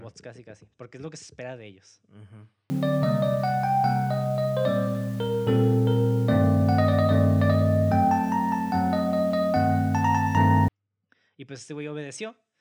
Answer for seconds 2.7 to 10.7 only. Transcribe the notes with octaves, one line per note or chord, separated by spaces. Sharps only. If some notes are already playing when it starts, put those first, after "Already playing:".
Already playing: D3 F#3 C4
D5
C3 G3 A#3 D#5
D5
F#5
G5
C3 G3 A#3 F#5
D#5
D#5
C5
A#2 G3 C4 D5
A#4
A#2 G3 C4 A4
A#4
G2 D#3 A3 C4 D5
F#5
D#5
D5
D#5
G2 D#3 A3 C4 D5
D5
D#5
F#2 F#3 A3 C4 G5
A5
A#5
A5
F#2 F#3 A3 C4 F#5
D#5
D#5
D#5
G2 D#3 A3 C4 F#5
A5
A#5
A5
G2 D#3 A3 C4 A#5